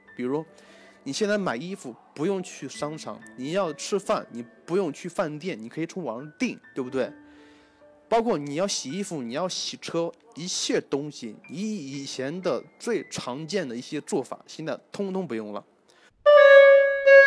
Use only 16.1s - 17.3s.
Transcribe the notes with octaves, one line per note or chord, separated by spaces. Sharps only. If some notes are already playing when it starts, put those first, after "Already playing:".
D5
C#5
C#5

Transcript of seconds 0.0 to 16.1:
比如，你现在买衣服不用去商场，你要吃饭你不用去饭店，你可以从网上订，对不对？包括你要洗衣服，你要洗车，一切东西，你以前的最常见的一些做法，现在通通不用了。